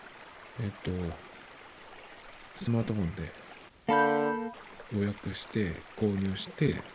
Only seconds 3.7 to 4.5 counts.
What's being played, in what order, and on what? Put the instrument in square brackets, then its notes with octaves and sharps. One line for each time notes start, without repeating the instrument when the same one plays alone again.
[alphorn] D3 [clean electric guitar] A#3 A4 [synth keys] F5 B5 G6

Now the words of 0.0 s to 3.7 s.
えっと、スマートフォンで